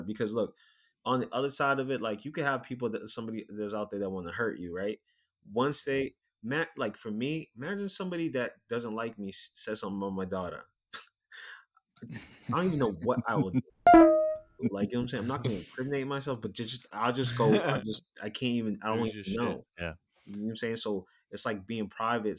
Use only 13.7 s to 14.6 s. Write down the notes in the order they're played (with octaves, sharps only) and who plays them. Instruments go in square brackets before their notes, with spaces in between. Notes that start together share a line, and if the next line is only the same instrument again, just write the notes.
[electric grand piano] F5
E4
D#5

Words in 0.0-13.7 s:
because look, on the other side of it, like you could have people that somebody that's out there that want to hurt you, right? Once they, Matt, like for me, imagine somebody that doesn't like me says something about my daughter. I don't even know what I would do.